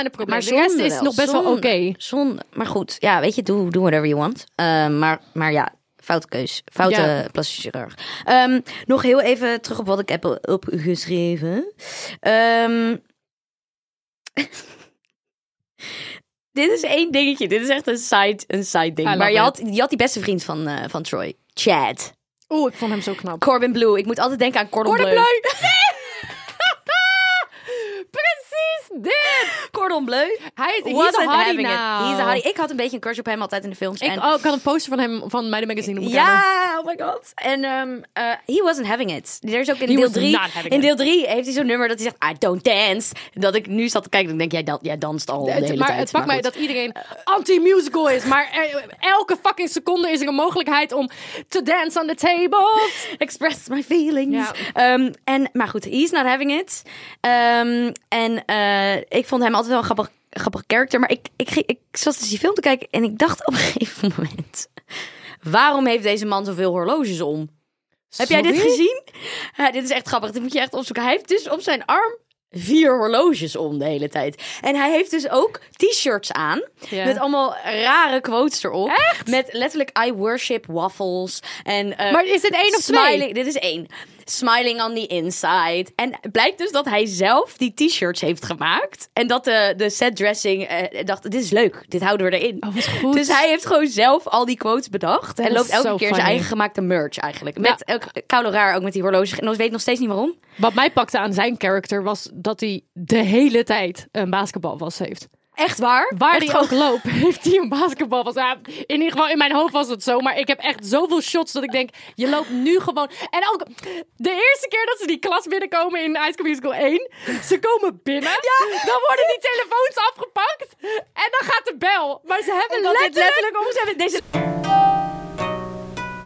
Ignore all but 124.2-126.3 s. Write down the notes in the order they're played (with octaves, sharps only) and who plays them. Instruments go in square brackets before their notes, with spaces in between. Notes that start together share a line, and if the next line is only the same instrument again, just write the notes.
[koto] D3 E3 F3
[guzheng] D#4 G4
[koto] B2 F#3 D#5
B4